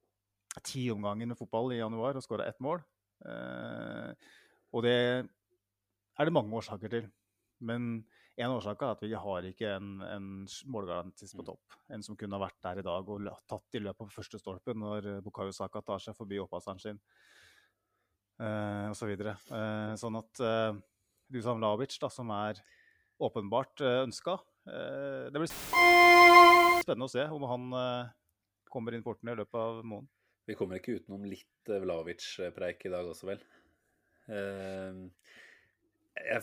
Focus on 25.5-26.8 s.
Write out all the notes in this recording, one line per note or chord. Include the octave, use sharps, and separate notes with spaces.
F4 C6